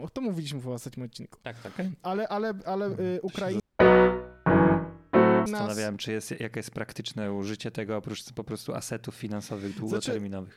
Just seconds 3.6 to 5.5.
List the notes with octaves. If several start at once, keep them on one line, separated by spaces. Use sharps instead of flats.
B1 B2 F#3 B3
G1 F#2 E3
A2 F#3 A3 C4 F#4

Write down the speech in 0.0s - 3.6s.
O, To mówiliśmy w ostatnim odcinku. Tak, tak. Ale, ale, ale e, Się Ukraina...